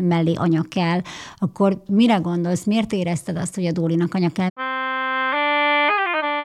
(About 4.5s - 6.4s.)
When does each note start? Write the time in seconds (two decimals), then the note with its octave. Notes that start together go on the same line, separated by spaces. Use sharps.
4.59 C4
5.33 D4
5.89 G#4
5.98 G4
6.06 F4
6.14 D#4
6.22 D4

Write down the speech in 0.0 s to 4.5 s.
mellé anya kell, akkor mire gondolsz, miért érezted azt, hogy a Dólinak anya kell?